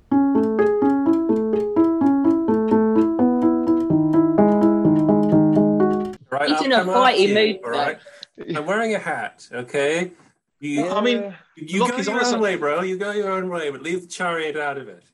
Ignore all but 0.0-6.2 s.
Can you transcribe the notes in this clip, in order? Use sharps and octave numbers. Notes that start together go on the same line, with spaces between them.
C#4
A3
G#4
C#4
E4
A3
G#4
E4
C#4
E4
A3
A3
E4
B3
E4
E4
D#3
E4
G#3
E4
D#3
G#3
D#3
G#3
F#4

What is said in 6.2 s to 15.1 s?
All right, He's I'll in a come fighty you, mood All right, I'm wearing a hat. Okay. You, I mean, you go Lockie's your honest- own way, bro. You go your own way, but leave the chariot out of it.